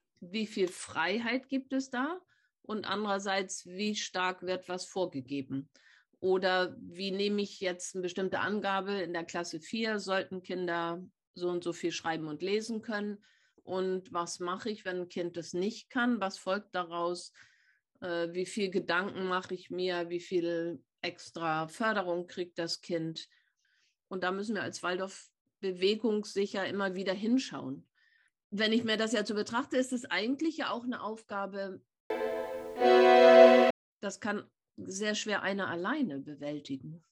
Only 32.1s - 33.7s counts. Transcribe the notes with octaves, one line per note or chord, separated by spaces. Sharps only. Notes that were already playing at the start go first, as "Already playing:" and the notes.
Already playing: B3 E4 A4 C5
B3 F#4 C5 E5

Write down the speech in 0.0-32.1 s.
wie viel Freiheit gibt es da? Und andererseits, wie stark wird was vorgegeben? Oder wie nehme ich jetzt eine bestimmte Angabe? In der Klasse 4 sollten Kinder so und so viel schreiben und lesen können. Und was mache ich, wenn ein Kind das nicht kann? Was folgt daraus? Äh, wie viel Gedanken mache ich mir? Wie viel extra Förderung kriegt das Kind? Und da müssen wir als Waldorf bewegungssicher immer wieder hinschauen. Wenn ich mir das jetzt so betrachte, ist es eigentlich ja auch eine Aufgabe,